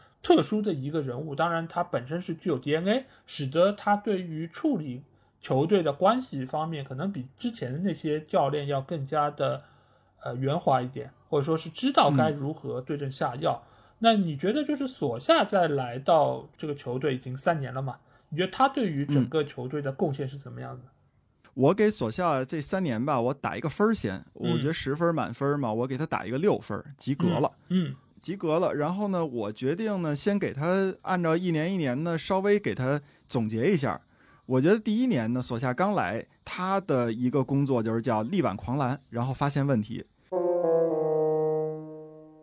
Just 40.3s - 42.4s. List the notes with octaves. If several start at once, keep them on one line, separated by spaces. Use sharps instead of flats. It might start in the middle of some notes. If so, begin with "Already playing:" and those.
F#3
F3
E3
D#3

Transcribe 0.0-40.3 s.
特殊的一个人物。当然，他本身是具有 DNA，使得他对于处理 球队的关系方面，可能比之前的那些教练要更加的呃圆滑一点，或者说是知道该如何对症下药。那你觉得，就是索夏在来到这个球队已经三年了嘛？你觉得他对于整个球队的贡献是怎么样的？我给索夏这三年吧，我打一个分儿先。我觉得十分满分嘛，我给他打一个六分，及格了。嗯，及格了。然后呢，我决定呢，先给他按照一年一年的，稍微给他总结一下。我觉得第一年呢，索夏刚来，他的一个工作就是叫力挽狂澜，然后发现问题，